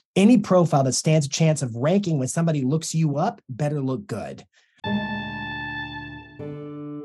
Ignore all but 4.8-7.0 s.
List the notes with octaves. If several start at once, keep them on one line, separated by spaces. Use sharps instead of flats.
D2 A#2 G#3 A5
D3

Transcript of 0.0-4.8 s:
Any profile that stands a chance of ranking when somebody looks you up better look good.